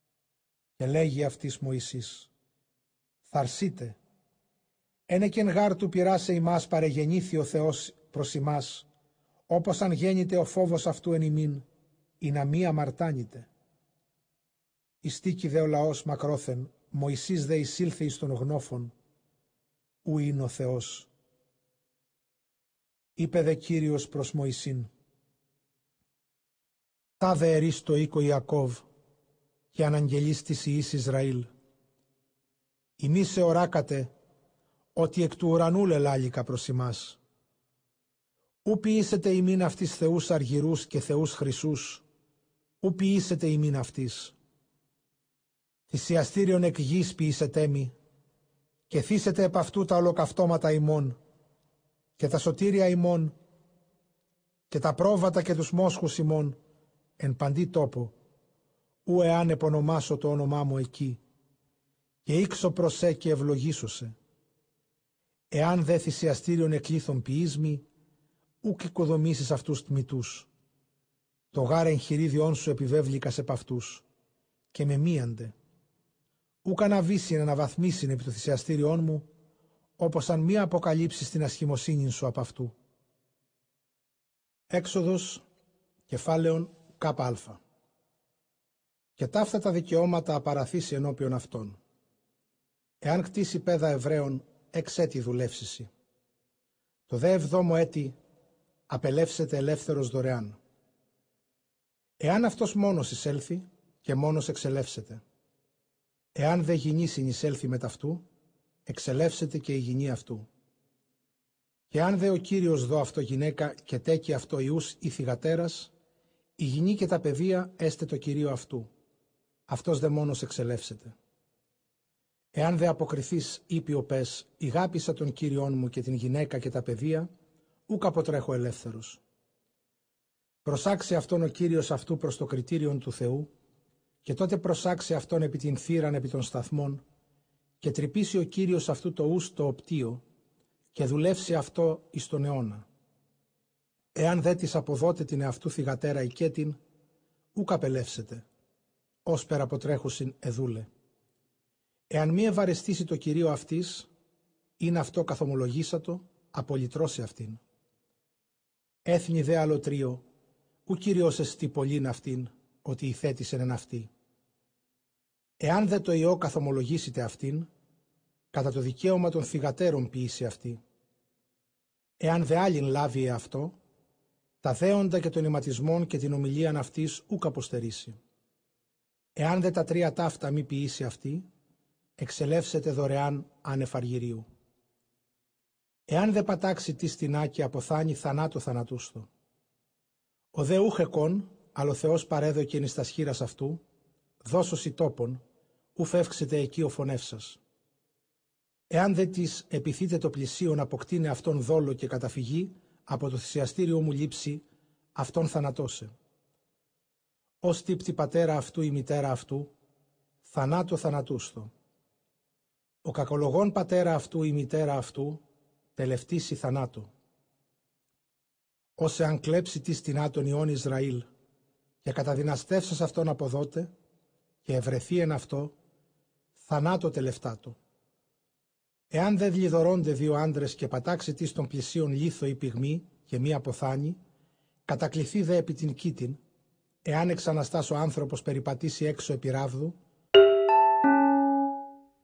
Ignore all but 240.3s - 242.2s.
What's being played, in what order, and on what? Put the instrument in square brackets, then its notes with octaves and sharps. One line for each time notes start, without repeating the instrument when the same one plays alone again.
[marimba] G4 [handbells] E5
[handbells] A5
C#4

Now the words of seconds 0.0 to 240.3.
Και λέγει αυτής Μωυσής, Θαρσείτε, ένεκεν γάρ του πειράσε ημάς παρεγεννήθη ο Θεός προς ημάς, όπως αν γέννηται ο φόβος αυτού εν ημίν, ή να μη αμαρτάνητε. Ιστίκη δε ο λαός μακρόθεν, Μωυσής δε εισήλθε εις τον γνώφων, ου είναι ο Θεός. Είπε δε Κύριος προς Μωυσήν, «Τα δε ερείς το οίκο Ιακώβ και αναγγελείς της Ιης Ισραήλ. Ημί σε οράκατε ότι εκ του ουρανού λελάλικα προς ημάς. Ου ποιήσετε ημίν αυτής θεούς αργυρούς και θεούς χρυσούς, ου ποιήσετε ημίν αυτής θυσιαστήριον εκ γης ποιήσετε μη, και θύσετε επ' αυτού τα ολοκαυτώματα ημών, και τα σωτήρια ημών, και τα πρόβατα και τους μόσχους ημών, εν παντή τόπο, ου εάν επωνομάσω το όνομά μου εκεί, και ήξω προσέ και ευλογήσωσε. Εάν δε θυσιαστήριον εκλήθων ποιήσμη, ούκ οικοδομήσεις αυτούς τμητούς. Το γάρ εγχειρίδιόν σου επιβέβληκα σε παυτούς και με μίαντε. Ούκ αναβήσει να αναβαθμίσει επί το θυσιαστήριόν μου, όπως αν μία αποκαλύψεις την ασχημοσύνη σου από αυτού. Έξοδος κεφάλαιον ΚΑ. Και ταύτα τα δικαιώματα απαραθήσει ενώπιον αυτών. Εάν κτίσει πέδα Εβραίων, εξέτη δουλεύσιση. Το δε εβδόμο έτη απελεύσετε ελεύθερος δωρεάν. Εάν αυτός μόνος εισέλθει και μόνος εξελεύσετε. Εάν δε γυνή συνεισέλθει με ταυτού, εξελεύσετε και η γυνή αυτού. Και αν δε ο Κύριος δω αυτό γυναίκα και τέκει αυτό ιούς ή θυγατέρας, η γυνή και τα παιδεία έστε το Κυρίο αυτού. Αυτός δε μόνος εξελεύσετε. Εάν δε αποκριθείς ήπιο πες, ηγάπησα τον Κύριόν μου και την γυναίκα και τα παιδεία, ούκ αποτρέχω ελεύθερος. Προσάξε αυτόν ο Κύριος αυτού προς το κριτήριον του Θεού και τότε προσάξε αυτόν επί την θύραν επί των σταθμών και τρυπήσει ο Κύριος αυτού το ους το οπτίο και δουλεύσει αυτό εις τον αιώνα. Εάν δε της αποδότε την εαυτού θυγατέρα οικέτην, ούκ απελεύσετε, ως πέρα αποτρέχουσιν εδούλε. Εάν μη ευαρεστήσει το Κυρίο αυτής, είναι αυτό καθομολογήσατο, απολυτρώσει αυτήν. Έθνη δε αλωτρίο, ου Κύριος εστί πολλήν αυτήν, ότι ηθέτησεν εν αυτή. Εάν δε το ιό καθομολογήσετε αυτήν, κατά το δικαίωμα των θυγατέρων ποιήσει αυτή. Εάν δε άλλην λάβει αυτό, τα δέοντα και των ηματισμών και την ομιλίαν αυτής ούκ αποστερήσει. Εάν δε τα τρία ταύτα μη ποιήσει αυτή, εξελεύσετε δωρεάν ανεφαργυρίου. Εάν δε πατάξει τη στινά και αποθάνει θανάτο θανατούστο. Ο δε ούχεκον, αλλά ο Θεός παρέδωκε εις τας σχήρας αυτού, δώσωση τόπον, ου φεύξετε εκεί ο φωνεύσας. Εάν δε της επιθείτε το πλησίον αποκτήνε αυτόν δόλο και καταφυγή, από το θυσιαστήριο μου λείψει, αυτόν θανατώσε. Ω τύπτη πατέρα αυτού η μητέρα αυτού, θανάτο θανατούστο. Ο κακολογών πατέρα αυτού η μητέρα αυτού, τελευτήσει θανάτο. Όσε αν κλέψει της στην άτον Ιών Ισραήλ και καταδυναστεύσας αυτόν αποδότε και ευρεθεί εν αυτό, θανάτο τελευτάτο. Εάν δεν δλιδωρώνται δύο άντρες και πατάξει της των πλησίων λίθο ή πυγμή και μία αποθάνει, κατακληθεί δε επί την κήτην, εάν εξαναστάς ο άνθρωπος περιπατήσει έξω επί ράβδου,